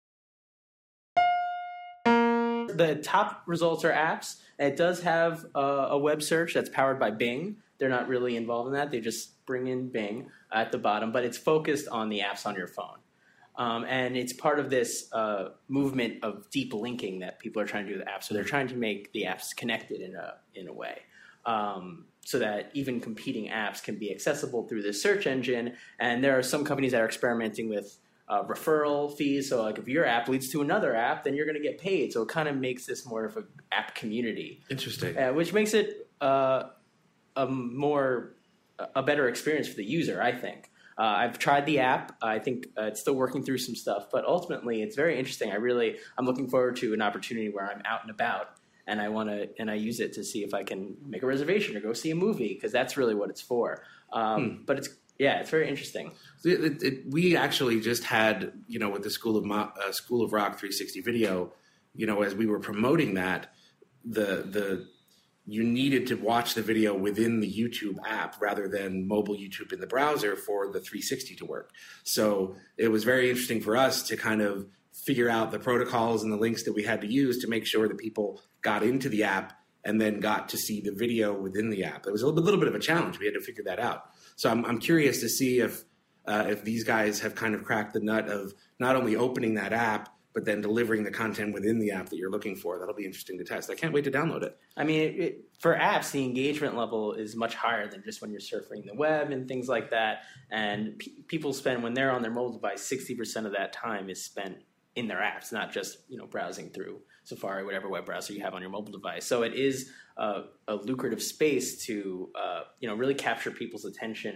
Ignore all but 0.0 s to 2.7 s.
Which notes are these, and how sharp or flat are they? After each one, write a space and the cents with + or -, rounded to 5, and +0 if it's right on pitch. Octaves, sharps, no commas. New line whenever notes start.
F5 +25
A#3 +10